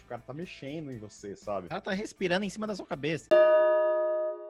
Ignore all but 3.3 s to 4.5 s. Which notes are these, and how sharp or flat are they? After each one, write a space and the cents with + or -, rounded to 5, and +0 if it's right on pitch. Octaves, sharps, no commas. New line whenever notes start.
F4 +10 G#4 +0 D#5 +0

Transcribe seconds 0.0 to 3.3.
O cara tá mexendo em você, sabe? O cara tá respirando em cima da sua cabeça.